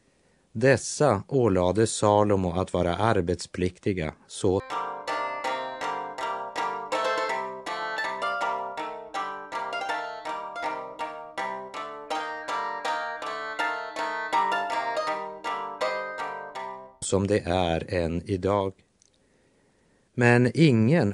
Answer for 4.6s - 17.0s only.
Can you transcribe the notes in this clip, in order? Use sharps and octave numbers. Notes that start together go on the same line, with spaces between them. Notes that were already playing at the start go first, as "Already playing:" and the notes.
Already playing: C4
D3 G3 A#3
C3 D#3 A#3 D4
C3 D#3 A#3 C4
D3 G3 A#3
C3 G3 A#3
D3 G3 A#3
D#3 A3 A4 C5
A4 C5
A4 C5
C3 G3
D3 F3 A3
A5
C3 G3
D5 F5
C3 G3 A#3
D#3 A3
D3 G3 G5
C3 G3 A#3
F5
G5
D#3 A3 F5 A5
D#3 G3 A#3
F5
C3 D#3 G3
D#3 A#3
C3 G3
D3 A3
D#3 A#3 D#5 G5
D3 G3 A#3
D#3 A#3 D#5 G5
D3 A3
D#3 A3 F5 A5
D#3 A3
D3 G3 A#5
F5 A5
C3 D#3 A#3
D#5
D#3 G3
D3 G3 A#3
D3 G3 C5 D#5
D3 G3 A#3
C3 G3